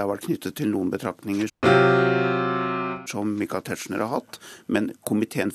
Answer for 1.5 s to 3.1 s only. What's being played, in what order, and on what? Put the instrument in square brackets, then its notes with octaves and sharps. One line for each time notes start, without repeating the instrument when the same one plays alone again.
[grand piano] C3 F#3 F4 G4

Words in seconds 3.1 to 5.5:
som Michael Tetzschner har hatt. Men komiteen